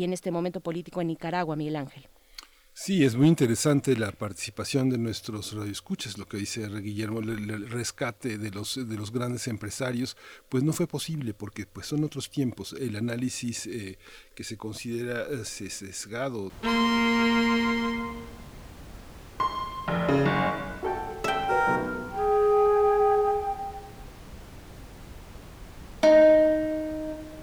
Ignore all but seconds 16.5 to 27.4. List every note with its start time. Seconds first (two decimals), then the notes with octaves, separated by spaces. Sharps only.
16.62 A#3 C6
19.40 C6
19.88 F1
20.08 C#3
20.26 F#1
20.83 F#4 A4 G5
21.24 A4 E5 G5
21.49 F#4 A#4 B4
21.67 B1 B2
22.11 G#4 G5
26.03 D#4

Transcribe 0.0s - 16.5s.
en este momento político en Nicaragua, Miguel Ángel. Sí, es muy interesante la participación de nuestros radioescuchas, lo que dice Guillermo, el, rescate de los, de los grandes empresarios, pues no fue posible porque pues son otros tiempos. El análisis eh, que se considera eh, sesgado